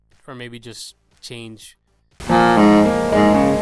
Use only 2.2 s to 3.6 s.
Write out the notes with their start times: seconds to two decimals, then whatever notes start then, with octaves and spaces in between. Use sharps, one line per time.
2.29 A#2 F3
2.57 G#2 G#3
2.85 A#3
3.12 G#2 G#3
3.34 C#3